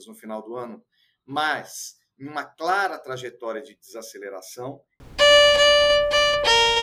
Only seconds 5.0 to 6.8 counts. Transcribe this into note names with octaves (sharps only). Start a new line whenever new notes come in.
D5
D5
D5
A#4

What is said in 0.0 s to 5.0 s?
no final do ano, mas em uma clara trajetória de desaceleração,